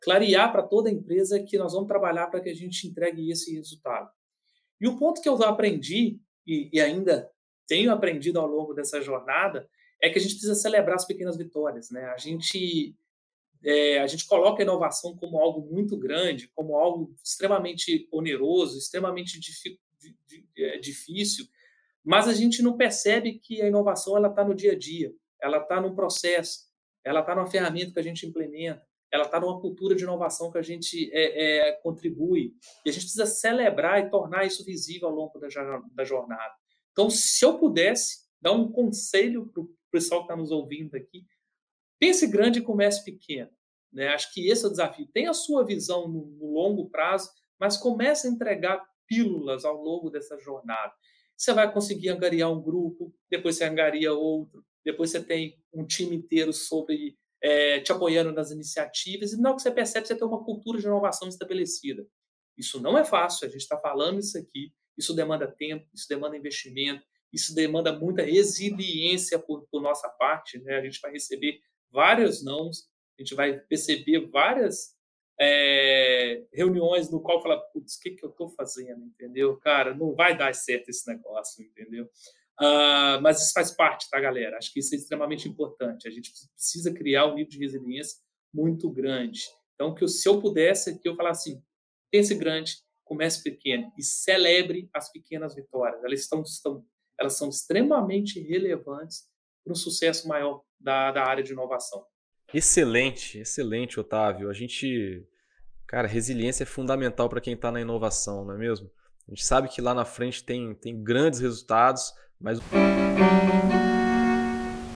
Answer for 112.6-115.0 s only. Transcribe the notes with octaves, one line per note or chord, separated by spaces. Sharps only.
G3 C#4 E4
F#3 G3
A#3 F#4